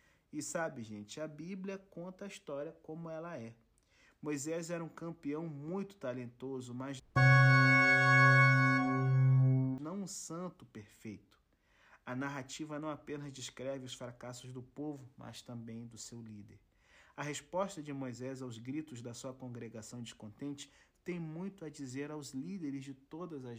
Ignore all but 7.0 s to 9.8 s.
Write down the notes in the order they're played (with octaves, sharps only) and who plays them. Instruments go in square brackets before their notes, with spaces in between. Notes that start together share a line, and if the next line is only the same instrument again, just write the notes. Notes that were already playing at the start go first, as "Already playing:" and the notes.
[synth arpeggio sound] C3 [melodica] C#5 F#5 C#6